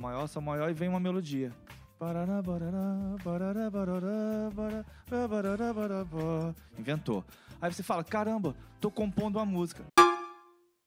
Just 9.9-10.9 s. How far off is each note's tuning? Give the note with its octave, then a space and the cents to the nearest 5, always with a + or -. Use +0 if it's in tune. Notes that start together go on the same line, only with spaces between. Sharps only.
F4 +0 G#5 +0 D6 +5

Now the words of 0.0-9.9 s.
maior, sol maior e vem uma melodia. Inventou. Aí você fala: caramba, tô compondo uma música.